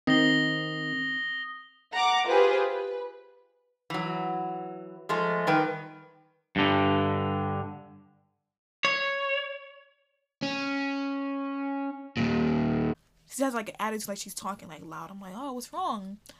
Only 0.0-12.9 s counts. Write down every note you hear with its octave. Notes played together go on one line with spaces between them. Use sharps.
D#3 C4 D#6 A#6 G7
F#5 A#5 D6
F4 G4 G#4 B4 C5
B4
E3 F#3
F3 G#3 A3
D#3 G3 B4 G5
G2 D3
C#5
C#4
D#2 A#2